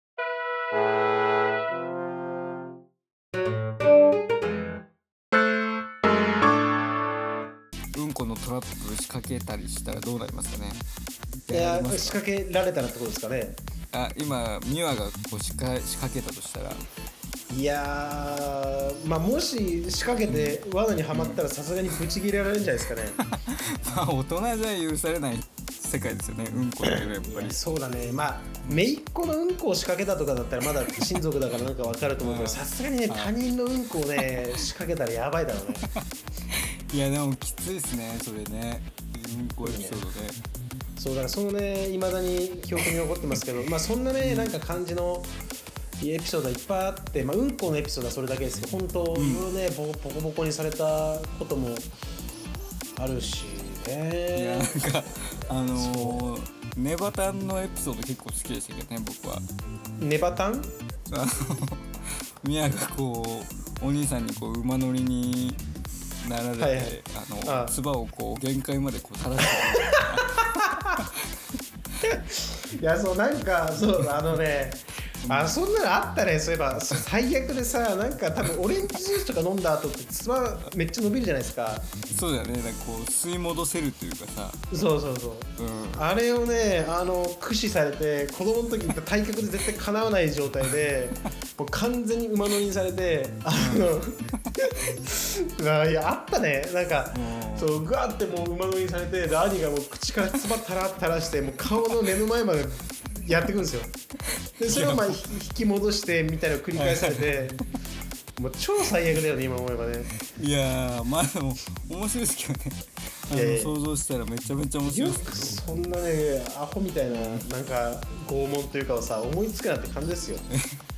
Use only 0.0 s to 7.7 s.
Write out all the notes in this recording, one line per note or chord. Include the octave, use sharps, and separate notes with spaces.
B4 E5
A2 G#4
C3 F3 F4
F#3
A2
D3 G3 D4
G#4
A#4
F2 E3 G#3
A3 C5 E6 F#6 A6 C#7
F#2 G#3 A3 A#4 E6
A2 D4 A4 C#6 D6 G#6